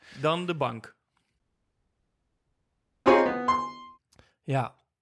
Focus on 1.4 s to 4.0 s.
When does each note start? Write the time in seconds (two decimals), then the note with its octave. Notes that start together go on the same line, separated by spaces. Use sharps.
3.06 C4 D#4 F4 G#4 C#5 G#5
3.26 B3
3.48 C6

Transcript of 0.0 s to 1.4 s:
Dan de bank.